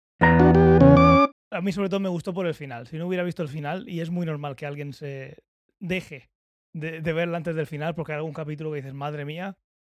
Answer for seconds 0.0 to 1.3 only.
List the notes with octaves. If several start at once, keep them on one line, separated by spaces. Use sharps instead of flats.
E2 B3 A#5
D4 F#4
G4
C#3 C#4
C#4 D6